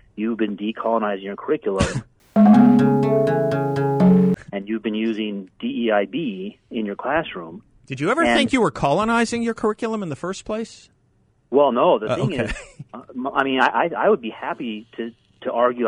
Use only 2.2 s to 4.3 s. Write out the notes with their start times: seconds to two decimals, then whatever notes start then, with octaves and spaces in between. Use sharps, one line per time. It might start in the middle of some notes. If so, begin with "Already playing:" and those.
2.36 G#3
2.46 A3
2.53 C#3 B3
2.79 C#3
3.03 A3
3.27 E3
3.51 C#3
3.76 C#3
4.00 F#3 A4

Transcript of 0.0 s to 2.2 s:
you've been decolonizing your curriculum